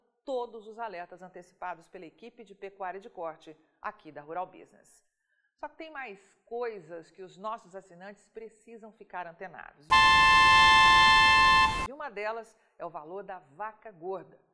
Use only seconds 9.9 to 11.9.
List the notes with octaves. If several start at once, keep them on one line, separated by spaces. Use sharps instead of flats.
A5 C6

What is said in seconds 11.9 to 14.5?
E uma delas é o valor da vaca gorda.